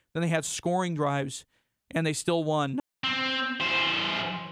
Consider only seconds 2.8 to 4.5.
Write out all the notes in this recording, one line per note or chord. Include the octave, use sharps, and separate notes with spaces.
C4
E3 C5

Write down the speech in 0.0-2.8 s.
than they had scoring drives and they still won.